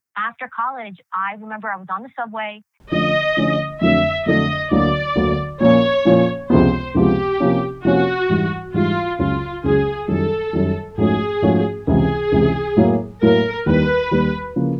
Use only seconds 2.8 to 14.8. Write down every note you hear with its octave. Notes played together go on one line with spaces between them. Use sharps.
D3 F3 A3 C#4 D#5
D3 F3 A3 C#4
F2 D3 F#3 A3 D4 E5
F2 D3 F#3 A3 D4 D#5
D2 D3 F#3 A#3 D5
D2 D3 F#3 A#3
A#2 F3 A#3 C#4 C#5
A#2 F3 A#3 C#4
C#2 C3 F3 G#3 B3 C5
C#2 C3 F3 G#3 B3 G4
C3 F3 A#3 C#4
C3 F3 A#3 C#4 F#4
G#2 E3 G3
G#2 E3 G3 F4
C#2 C#3 F#3 F4
C#2 C#3 F#3 G#4
F#2 D#3 G3 A4
F#2 D#3 G3
G#2 F3 A3 C#4 F#4 G#4
G#2 F3 A3 C#4 F#4
C#2 C3 E3 G#4
C#2 C3 E3
A2 F#3 A#3
A2 F#3 A#3 A#4
D#2 D#3 G3 B4
D#2 D#3 G3
C#3 F3 A#3